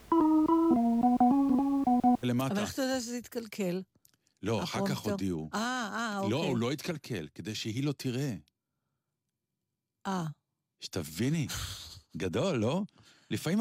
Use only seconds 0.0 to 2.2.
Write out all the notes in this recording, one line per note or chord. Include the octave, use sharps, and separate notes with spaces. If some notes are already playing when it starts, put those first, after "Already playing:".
E4
D#4
E4
B3
A#3
B3
B3
C#4
B3
C#4
B3
B3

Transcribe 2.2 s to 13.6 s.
למטה. אבל איך אתה יודע שזה התקלקל? לא, אחר כך? הודיעו. אה, אה, אוקיי. לא, הוא לא התקלקל, כדי שהיא לא תראה. אה, שתביני, גדול, לא? לפעמים